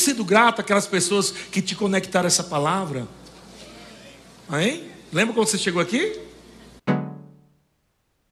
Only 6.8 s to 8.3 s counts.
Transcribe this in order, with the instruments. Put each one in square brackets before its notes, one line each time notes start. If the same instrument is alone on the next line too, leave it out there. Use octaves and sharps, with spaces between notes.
[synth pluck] D3 F#3 G#3 B3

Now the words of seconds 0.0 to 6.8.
sido grato aquelas pessoas que te conectaram essa palavra? Hein? Lembra quando você chegou aqui?